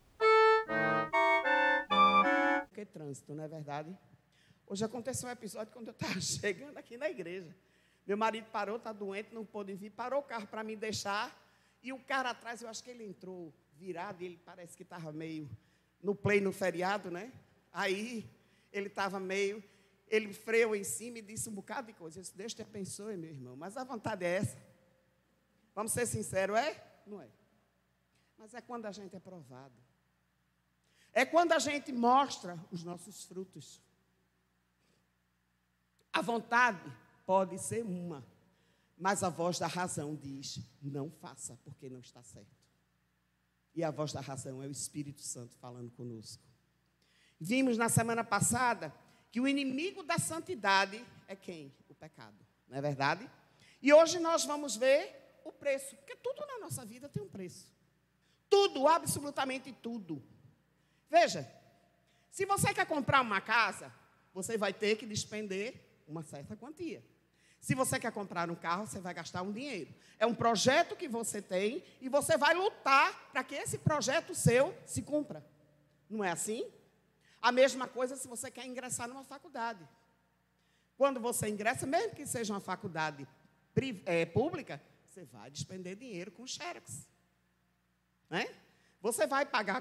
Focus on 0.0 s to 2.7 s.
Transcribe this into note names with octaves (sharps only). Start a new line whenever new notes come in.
A4
A2 D#3 A3 D#4
E4 G4 A#5 C#6
C#4 D#4 C5 F#5 A5
F2 G3 G#5 D6
C#4 D4 E4 A4 F#5 G#5